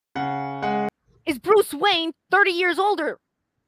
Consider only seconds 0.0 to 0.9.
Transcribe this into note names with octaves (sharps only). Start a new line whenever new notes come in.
C#3 F#5
G#3 F#5